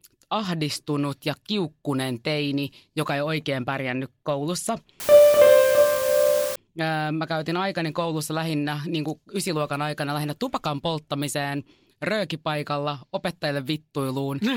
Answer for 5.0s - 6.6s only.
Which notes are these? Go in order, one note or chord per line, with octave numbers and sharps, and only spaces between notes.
D5
D5
C5
D5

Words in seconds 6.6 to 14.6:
Ää, Mä käytin aikani koulussa lähinnä, niin kuin ysiluokan aikana lähinnä tupakan polttamiseen, röökipaikalla, opettajille vittuiluun